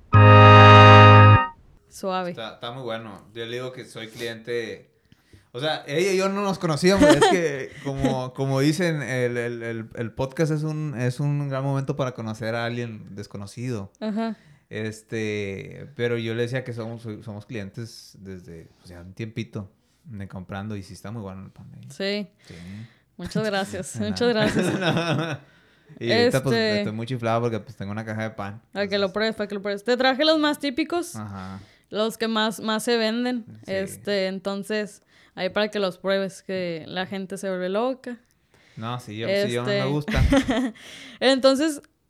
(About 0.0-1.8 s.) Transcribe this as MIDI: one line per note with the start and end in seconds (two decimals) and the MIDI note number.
0.14 1.36 44
0.14 1.46 55
0.14 1.40 56
0.14 1.40 60
0.14 1.46 82
0.14 1.46 87